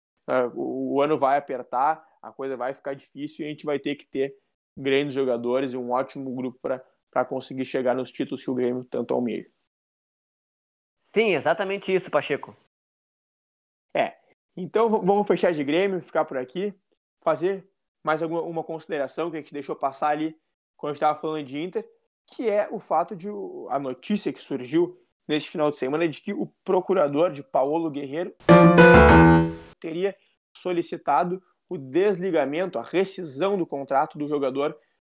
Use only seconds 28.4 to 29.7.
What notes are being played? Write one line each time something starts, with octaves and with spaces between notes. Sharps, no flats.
F3 D5
F3
F3 B4
D2
E2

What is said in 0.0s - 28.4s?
uh, o, o ano vai apertar, a coisa vai ficar difícil e a gente vai ter que ter grandes jogadores e um ótimo grupo para conseguir chegar nos títulos que o Grêmio tanto almeja. Sim, exatamente isso, Pacheco. É. Então vamos fechar de Grêmio, ficar por aqui, fazer mais alguma uma consideração que a gente deixou passar ali quando estava falando de Inter que é o fato de a notícia que surgiu neste final de semana de que o procurador de Paulo Guerreiro